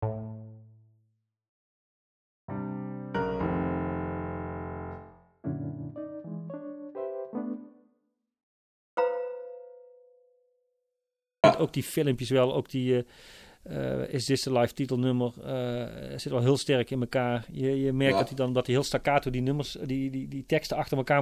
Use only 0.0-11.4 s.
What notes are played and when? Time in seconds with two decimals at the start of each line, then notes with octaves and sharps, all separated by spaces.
0.02 A2
2.48 C3 G3 D4
3.14 B1 C#3 A#4 F#6
3.40 F1 D#3 C4
5.44 F#2 A#2 D3 C#4 D4 E4
5.96 D#4 D5
6.24 E3 G#3
6.50 D4 C#5
6.95 G4 B4 C5 E5
7.33 A3 B3 D4
8.97 B4 C5 F5 A#5